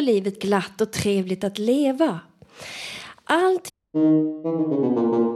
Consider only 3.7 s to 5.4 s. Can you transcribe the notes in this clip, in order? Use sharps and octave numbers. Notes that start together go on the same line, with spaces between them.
D#3
E3
D#3
C#3
B2
A#2
A#2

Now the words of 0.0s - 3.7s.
livet glatt och trevligt att leva. Allt